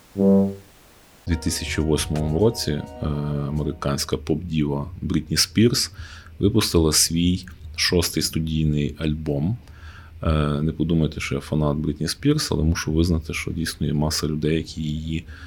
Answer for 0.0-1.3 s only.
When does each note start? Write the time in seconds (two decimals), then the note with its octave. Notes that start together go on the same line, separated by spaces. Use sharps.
0.17 G2